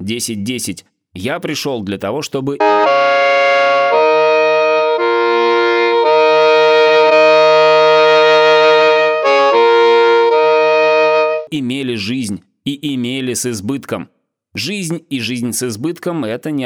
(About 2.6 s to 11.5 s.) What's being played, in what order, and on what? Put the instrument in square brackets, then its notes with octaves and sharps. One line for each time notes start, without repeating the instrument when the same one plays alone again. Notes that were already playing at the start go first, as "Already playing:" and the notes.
Already playing: [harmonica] D#4 G#4
C#5 F5
A#4 D#5
F4 A#4
A#4 D#5
A#4 D#5
G#4 C#5
F4 A#4
A#4 D#5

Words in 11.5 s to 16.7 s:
имели жизнь, и имели с избытком. Жизнь и жизнь с избытком– это не